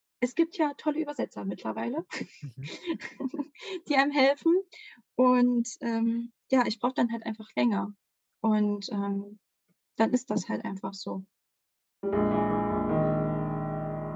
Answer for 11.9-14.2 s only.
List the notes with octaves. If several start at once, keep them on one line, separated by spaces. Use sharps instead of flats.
G3
A#1 G#3
E3
E3
A#1
D#3